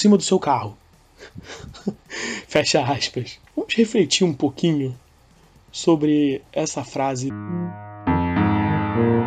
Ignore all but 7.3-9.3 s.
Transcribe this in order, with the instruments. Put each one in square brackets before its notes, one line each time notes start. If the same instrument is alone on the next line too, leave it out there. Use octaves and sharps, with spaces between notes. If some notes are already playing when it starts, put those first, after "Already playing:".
Already playing: [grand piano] G#2
[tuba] F3
[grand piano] F2 [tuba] D#3
[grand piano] G#2 [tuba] F3
[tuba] D#3
A#2